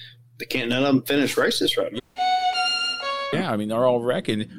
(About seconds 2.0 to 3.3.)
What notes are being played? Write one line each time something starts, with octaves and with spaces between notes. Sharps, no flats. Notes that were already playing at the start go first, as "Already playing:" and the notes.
F#5
F6
C#5